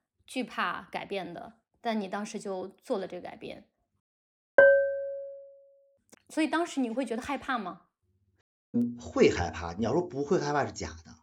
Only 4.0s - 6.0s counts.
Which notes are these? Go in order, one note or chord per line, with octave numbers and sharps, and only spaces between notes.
C#5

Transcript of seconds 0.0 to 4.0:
惧怕改变的。但你当时就做了这个改变。